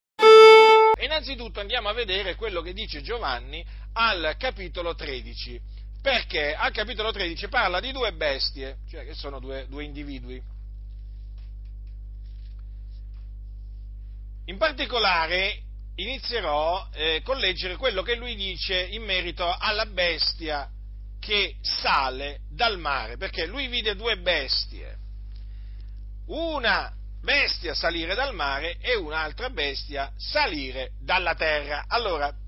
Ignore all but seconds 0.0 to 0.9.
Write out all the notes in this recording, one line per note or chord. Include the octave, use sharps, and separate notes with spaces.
A4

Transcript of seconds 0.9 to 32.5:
E innanzitutto andiamo a vedere quello che dice Giovanni al capitolo 13. Perché al capitolo 13 parla di due bestie, cioè che sono due, due individui. In particolare inizierò eh, con leggere quello che lui dice in merito alla bestia che sale dal mare, perché lui vide due bestie, una bestia salire dal mare e un'altra bestia salire dalla terra. Allora,